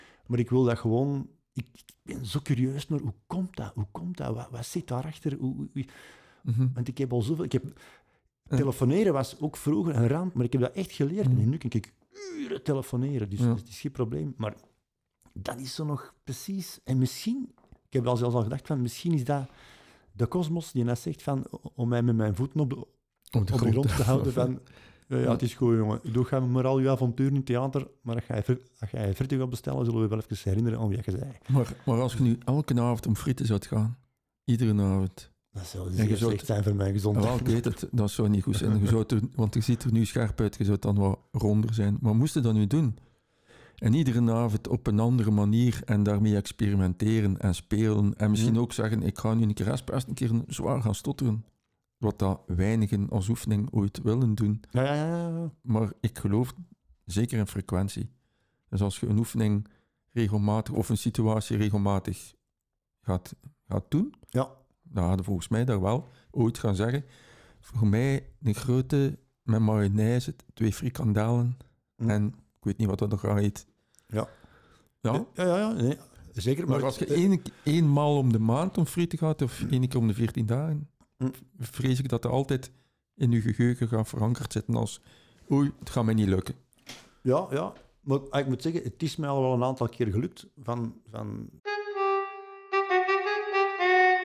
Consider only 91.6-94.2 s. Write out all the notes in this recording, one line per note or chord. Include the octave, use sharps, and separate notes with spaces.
G#4
G4
G4
F#4
G4
G#4
G4
F#4